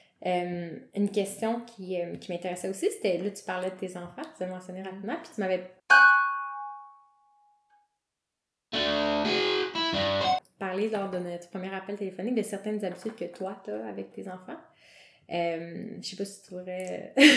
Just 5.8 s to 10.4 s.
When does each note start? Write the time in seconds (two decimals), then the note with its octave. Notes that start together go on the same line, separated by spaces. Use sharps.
5.90 G#5 C#6 F#6 G6
8.74 A3 D4
9.25 F#4 G#4
9.75 E4
9.93 G2 D4
10.21 C5 F#5